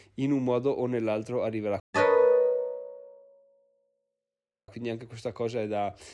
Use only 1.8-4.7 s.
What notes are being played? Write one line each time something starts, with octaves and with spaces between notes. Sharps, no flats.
A#4 B4 C#5 D#5 A5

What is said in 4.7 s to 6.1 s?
Quindi anche questa cosa è da,